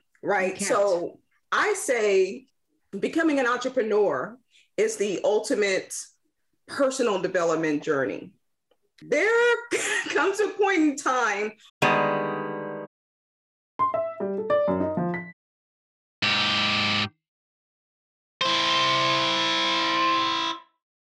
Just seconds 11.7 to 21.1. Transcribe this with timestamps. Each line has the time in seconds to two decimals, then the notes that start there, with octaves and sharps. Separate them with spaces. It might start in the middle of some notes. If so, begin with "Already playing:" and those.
11.82 D3 D#3 G3 G#3 B3
13.79 C6
13.94 E5
14.20 G3
14.38 A4
14.50 D5
14.68 F#2
14.80 D#4
14.97 F3
15.14 B6
16.23 G#2 G4
18.41 E4 C5